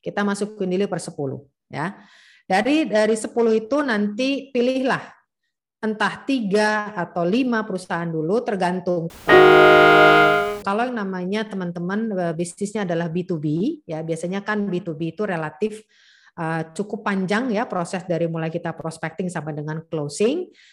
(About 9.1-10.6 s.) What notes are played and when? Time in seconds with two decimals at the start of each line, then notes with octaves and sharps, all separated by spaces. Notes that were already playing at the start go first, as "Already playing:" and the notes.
9.29 D#3 G#3 F#4 F5 A#6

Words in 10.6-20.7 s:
Kalau yang namanya teman-teman eh, bisnisnya adalah B2B ya biasanya kan B2B itu relatif uh, cukup panjang ya proses dari mulai kita prospecting sampai dengan closing.